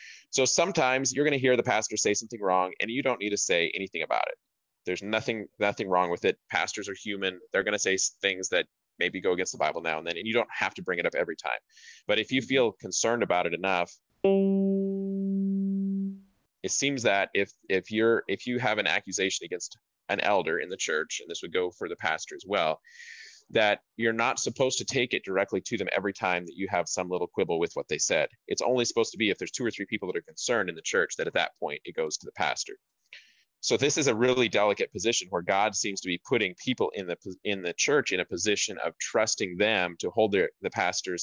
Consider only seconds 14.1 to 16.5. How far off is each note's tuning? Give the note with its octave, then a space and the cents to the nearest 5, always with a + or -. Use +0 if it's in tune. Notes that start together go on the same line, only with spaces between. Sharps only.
G3 -10